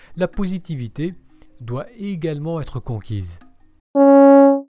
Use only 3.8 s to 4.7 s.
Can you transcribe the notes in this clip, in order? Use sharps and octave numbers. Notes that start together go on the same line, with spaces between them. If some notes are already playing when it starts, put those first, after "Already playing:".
C#4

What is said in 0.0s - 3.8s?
la positivité doit également être conquise.